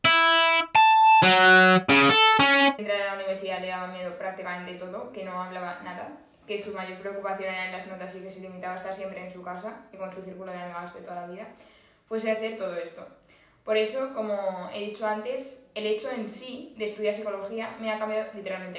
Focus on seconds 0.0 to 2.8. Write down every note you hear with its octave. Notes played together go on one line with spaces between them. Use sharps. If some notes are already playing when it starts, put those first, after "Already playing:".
E4
A5
F#3
C#3
A4
C#4